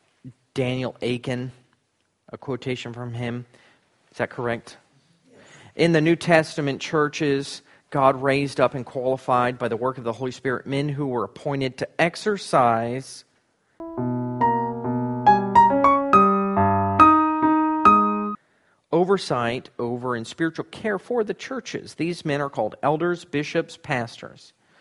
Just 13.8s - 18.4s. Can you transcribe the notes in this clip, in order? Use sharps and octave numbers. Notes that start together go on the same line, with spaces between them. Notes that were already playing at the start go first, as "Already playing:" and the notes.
Already playing: E4
B2
A#3 A#5
B2
G3 G#5
A#5
C#4
C#6
G3 D#6
G2
D#4 D#6
D#4
G#3 D#6